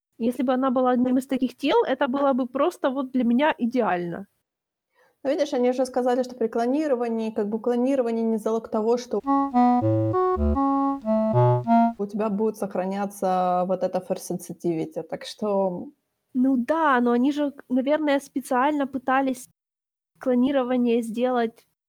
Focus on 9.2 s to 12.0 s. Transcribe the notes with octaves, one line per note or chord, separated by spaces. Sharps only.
C#4
B3
A2
F#4
D2
C#4
A3
B2
A#3